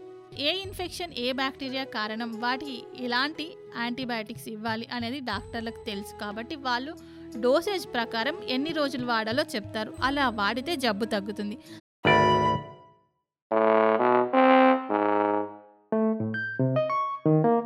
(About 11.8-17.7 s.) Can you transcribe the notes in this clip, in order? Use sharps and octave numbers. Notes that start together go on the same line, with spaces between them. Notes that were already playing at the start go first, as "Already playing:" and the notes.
G#1 D2 D5 B5
A2
B2
C4
G#2
A3
A2
G6
C3
D#5
C#6
D#3
A#3